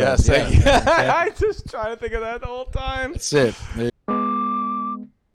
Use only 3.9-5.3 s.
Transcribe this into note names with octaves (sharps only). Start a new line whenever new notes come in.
G#3 B3 D6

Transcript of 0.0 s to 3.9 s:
Yes, yeah. thank you. I just trying to think of that the whole time. That's it. There